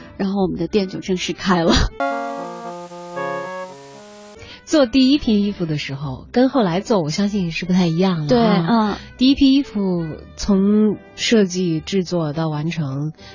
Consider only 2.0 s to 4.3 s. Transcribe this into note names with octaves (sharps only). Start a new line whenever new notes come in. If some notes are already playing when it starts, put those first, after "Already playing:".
Already playing: C#4 F5
A#3
F3
F3
F3
C#3 C#5
F#3
C#3
G#3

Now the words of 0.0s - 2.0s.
然后我们的店就正式开了。